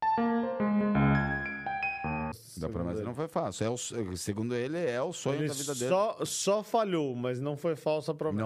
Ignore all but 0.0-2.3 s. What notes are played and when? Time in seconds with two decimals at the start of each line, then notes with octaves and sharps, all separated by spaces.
0.02 A5
0.18 A#3
0.43 C5
0.60 G#3
0.81 G#3
0.95 C#2
1.15 G#6
1.46 D7
1.66 G5
1.83 D#7
2.04 D#2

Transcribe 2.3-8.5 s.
Segundo promessa ele. não foi fácil. É o- segundo ele, é o sonho Ele da vida dele. só, só falhou, mas não foi falsa a promessa.